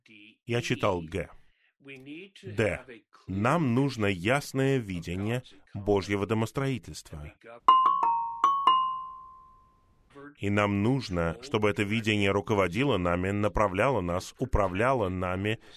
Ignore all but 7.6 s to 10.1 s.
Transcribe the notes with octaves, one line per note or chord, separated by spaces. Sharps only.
C6
C#6
A#5
C#6
C6